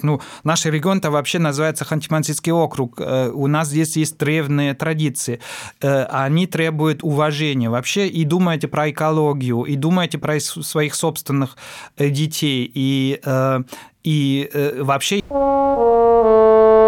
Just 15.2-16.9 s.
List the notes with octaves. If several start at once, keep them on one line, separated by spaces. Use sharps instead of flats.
C#4
A#3
A3